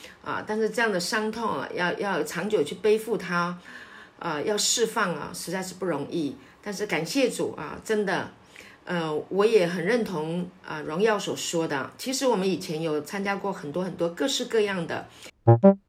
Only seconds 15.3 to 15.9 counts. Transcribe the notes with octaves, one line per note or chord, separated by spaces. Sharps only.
A#2
G3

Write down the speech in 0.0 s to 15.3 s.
啊，但是这样的伤痛啊，要要长久去背负它啊，要释放啊，实在是不容易。但是感谢主啊，真的。呃，我也很认同啊，荣耀所说的。其实我们以前有参加过很多很多各式各样的